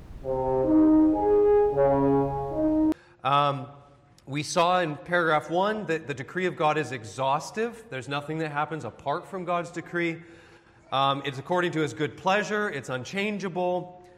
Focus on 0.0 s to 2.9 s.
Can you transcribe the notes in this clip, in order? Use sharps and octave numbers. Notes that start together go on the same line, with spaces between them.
C3
D#4
G#4
C#3
D#4